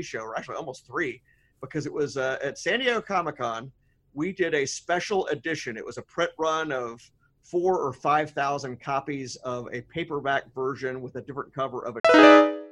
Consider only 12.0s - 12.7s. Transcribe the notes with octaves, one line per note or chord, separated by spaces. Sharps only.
D#4 G#4 B4 D5 E5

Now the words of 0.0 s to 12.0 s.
show, or actually almost three, because it was uh, at San Diego Comic Con. We did a special edition. It was a print run of four or five thousand copies of a paperback version with a different cover of a